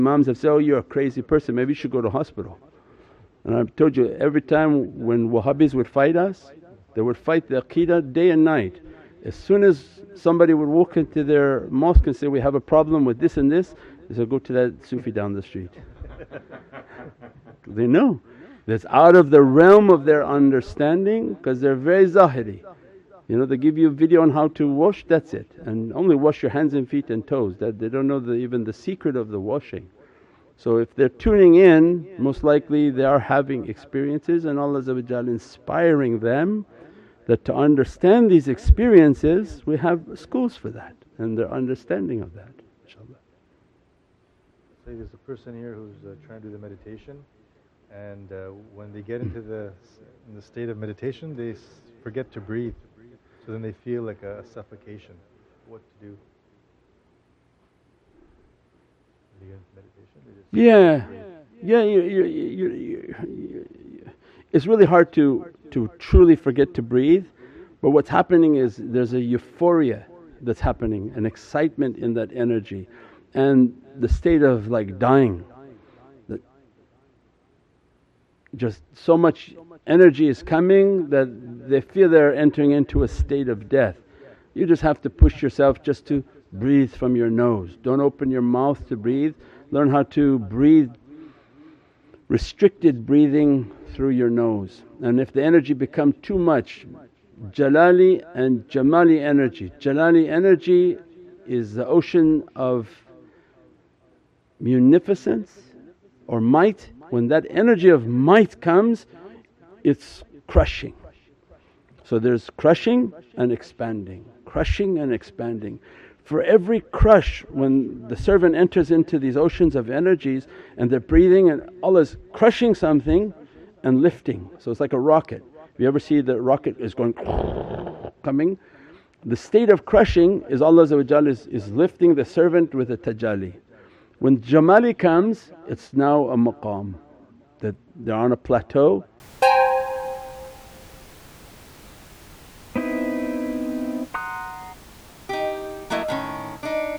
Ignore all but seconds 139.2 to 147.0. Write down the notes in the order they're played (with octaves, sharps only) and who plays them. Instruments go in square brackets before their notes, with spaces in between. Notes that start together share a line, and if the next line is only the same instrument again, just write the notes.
[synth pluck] C5 G5 G#5 A#5
[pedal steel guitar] B3 C4 D#4 E4 B4
F#5 A#5 C6 D#6 F#6
[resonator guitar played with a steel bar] D#4 G4
F#3 A3 A#3 E4 D#5
A2 D#3 C#4
D4 D#4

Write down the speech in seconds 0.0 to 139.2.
imams have said, oh you're a crazy person maybe you should go to hospital. And I've told you every time when Wahhabis would fight us they would fight the aqeedah day and night. As soon as somebody would walk into their mosque and say, we have a problem with this and this, they said, go to that Sufi down the street. they know that's out of the realm of their understanding because they're very zahiri. You know they give you a video on how to wash that's it and only wash your hands and feet and toes that they don't know the, even the secret of the washing. So if they're tuning in most likely they are having experiences and Allah inspiring them that to understand these experiences we have schools for that and their understanding of that inshaAllah. There's a person here who's uh, trying to do the meditation. And uh, when they get into the in the state of meditation they forget to breathe. So then they feel like a, suffocation. What to do? Yeah. yeah you, you, you, it's really hard to to truly forget to breathe. But what's happening is there's a euphoria that's happening an excitement in that energy and the state of like dying just so much energy is coming that they feel they're entering into a state of death. You just have to push yourself just to breathe from your nose. Don't open your mouth to breathe, learn how to breathe restricted breathing through your nose. And if the energy become too much, jalali and jamali energy. Jalali energy is the ocean of munificence or might when that energy of might comes it's crushing. So there's crushing and expanding, crushing and expanding. For every crush when the servant enters into these oceans of energies and they're breathing and Allah's crushing something and lifting. So it's like a rocket. If you ever see the rocket is going coming, the state of crushing is Allah is, is lifting the servant with a tajalli. When Jamali comes it's now a maqam that they're on a plateau,